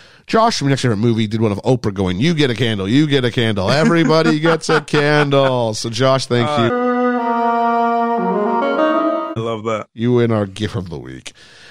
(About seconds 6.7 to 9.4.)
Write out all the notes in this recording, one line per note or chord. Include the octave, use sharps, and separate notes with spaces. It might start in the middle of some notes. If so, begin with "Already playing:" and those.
Already playing: B3
A#3
F#3
G#3
A#3
C#4
D#4
E4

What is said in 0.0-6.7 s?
Josh from Next Favorite Movie did one of Oprah going, "You get a candle, you get a candle, everybody gets a candle." So, Josh, thank I you.